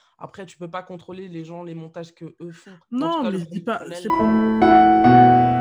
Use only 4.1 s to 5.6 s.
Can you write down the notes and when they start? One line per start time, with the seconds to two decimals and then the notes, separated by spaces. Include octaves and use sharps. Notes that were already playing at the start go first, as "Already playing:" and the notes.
Already playing: E4 B5
4.19 A3
4.62 E4 F#5
5.04 B2 F#5